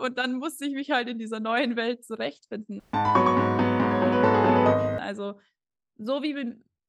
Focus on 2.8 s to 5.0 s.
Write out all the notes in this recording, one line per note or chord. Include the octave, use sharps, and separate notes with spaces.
G#2 A5
B5
F#3 B3 C#6
C#6
G#2
F#3 B3
G#2
C#5
F#3 B3
B4
G#2 A4
G#4
F#3 B3 A4
B4
G#1 D#5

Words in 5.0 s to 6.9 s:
Also so wie,